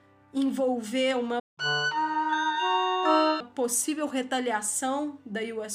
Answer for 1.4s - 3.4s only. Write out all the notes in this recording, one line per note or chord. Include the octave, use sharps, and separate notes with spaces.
D3 F#6
D#4 A#5
F#6 G6
F#4 F7
D#4 D6 E6 A6